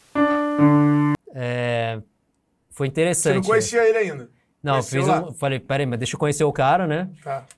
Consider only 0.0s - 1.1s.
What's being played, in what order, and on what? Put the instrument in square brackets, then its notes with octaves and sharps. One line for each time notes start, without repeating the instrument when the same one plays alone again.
[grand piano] D4
D3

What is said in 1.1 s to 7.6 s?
É, Foi Você interessante. não conhecia ele ainda? Não, Conheceu fiz um, falei, peraí, mas deixa eu conhecer o cara, né? Tá.